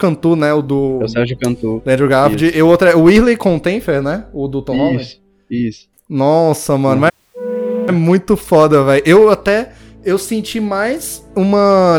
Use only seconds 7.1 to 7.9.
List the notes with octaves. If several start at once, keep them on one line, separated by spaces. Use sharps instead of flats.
G3 A3 B4